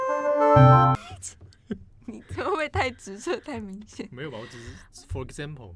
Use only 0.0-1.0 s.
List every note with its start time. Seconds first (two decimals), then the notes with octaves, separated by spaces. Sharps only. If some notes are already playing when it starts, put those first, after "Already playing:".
Already playing: C5
0.08 D4
0.24 D4
0.40 A4
0.55 C3 G5
0.72 F4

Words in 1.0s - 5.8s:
村。你会不会太直射太明显？没有吧，我只是 for example。